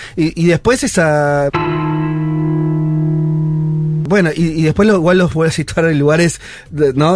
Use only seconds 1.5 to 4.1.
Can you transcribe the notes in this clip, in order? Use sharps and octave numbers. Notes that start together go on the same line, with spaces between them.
D#3 E4 F4 A5 E6